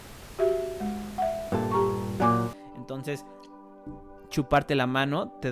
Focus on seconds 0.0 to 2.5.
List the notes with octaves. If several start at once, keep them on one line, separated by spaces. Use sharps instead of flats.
F#4 G4 E5
G#3
E5 F#5
G2 A#2 A4
G4 A#5 C#6
A#2 F#3 D5 G#5 D6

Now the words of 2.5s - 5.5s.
Entonces, chuparte la mano te